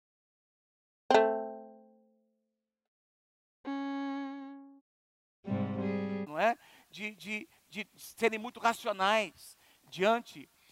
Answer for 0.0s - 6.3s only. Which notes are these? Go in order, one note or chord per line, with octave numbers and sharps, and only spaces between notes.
A3 C4
C#4
G#2 C3 G3
G3 G#4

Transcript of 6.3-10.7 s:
não é? De, de, de serem muito racionais diante